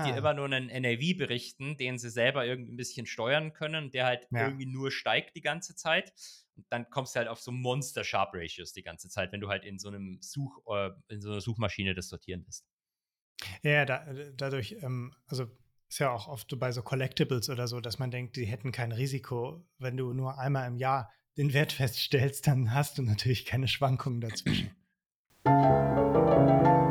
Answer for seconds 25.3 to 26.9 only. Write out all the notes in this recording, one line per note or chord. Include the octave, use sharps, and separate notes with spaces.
C#3 F5 A5
E5 G5
C#2
C#3
A4 C#5
E3 A#4 D5
D5
C#5 E5
C#3
E5 G5
E3
F5 A5